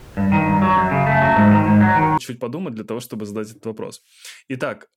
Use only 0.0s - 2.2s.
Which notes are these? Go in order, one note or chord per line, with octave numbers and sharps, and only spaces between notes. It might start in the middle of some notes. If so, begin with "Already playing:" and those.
G2
D#3
G2
F#3
F#2
C#3
A3
F#3
G#2
D#3
G#2
F#3
D#3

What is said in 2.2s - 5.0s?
чуть подумать для того, чтобы задать этот вопрос. Итак,